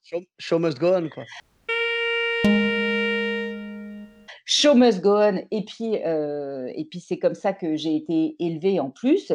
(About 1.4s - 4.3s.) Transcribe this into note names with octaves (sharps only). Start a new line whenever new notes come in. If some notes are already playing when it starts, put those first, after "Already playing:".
A#4
G#3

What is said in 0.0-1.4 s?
show, must go on, quoi.